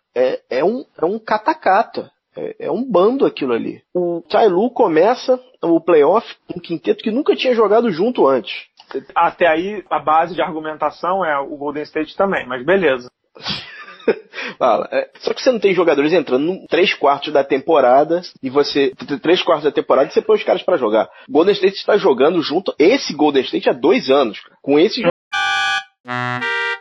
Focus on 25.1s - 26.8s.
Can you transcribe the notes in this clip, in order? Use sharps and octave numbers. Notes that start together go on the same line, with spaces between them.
G5 G#5 D6 F#6
B2
G4 A#4